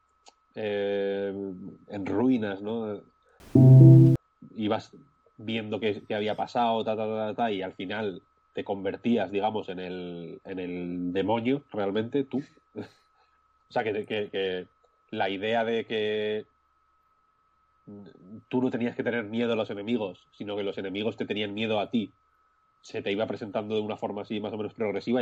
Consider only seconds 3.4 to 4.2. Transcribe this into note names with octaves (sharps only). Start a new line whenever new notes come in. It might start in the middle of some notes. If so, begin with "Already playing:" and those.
C3
E3